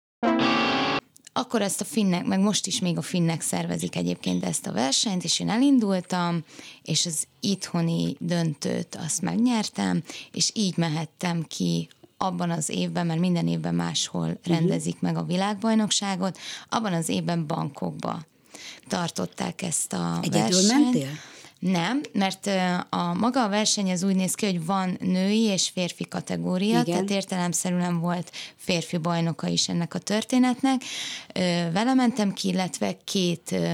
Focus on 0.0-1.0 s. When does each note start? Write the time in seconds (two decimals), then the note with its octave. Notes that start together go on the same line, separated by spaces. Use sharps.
0.23 A#3 C4 E4
0.40 D3 C#4 G4